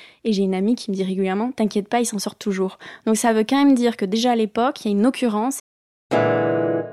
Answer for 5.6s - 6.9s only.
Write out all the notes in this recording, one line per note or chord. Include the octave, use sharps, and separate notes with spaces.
A#2 D3 E3 G#3